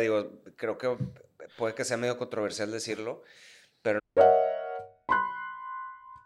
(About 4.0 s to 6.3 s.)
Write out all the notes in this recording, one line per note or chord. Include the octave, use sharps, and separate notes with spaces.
A#4 C#5 D#5 E5 F#5
B5 C6 F#6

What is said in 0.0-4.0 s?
digo, creo que puede que sea medio controversial decirlo. pero